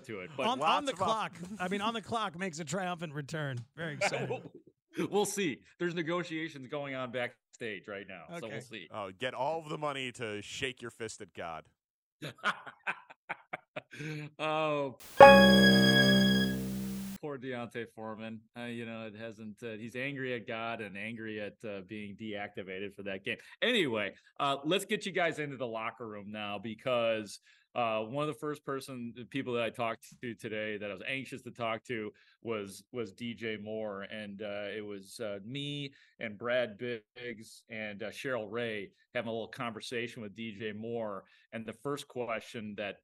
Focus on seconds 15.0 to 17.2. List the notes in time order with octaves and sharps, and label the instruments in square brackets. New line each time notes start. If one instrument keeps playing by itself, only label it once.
[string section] C2 G#6 [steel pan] C#5 G#5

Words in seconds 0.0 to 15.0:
to it. But on, on the of op- clock. I mean, on the clock makes a triumphant return. Very excited. We'll see. There's negotiations going on backstage right now, so we'll see. Oh, get all of the money to shake your fist at God. oh,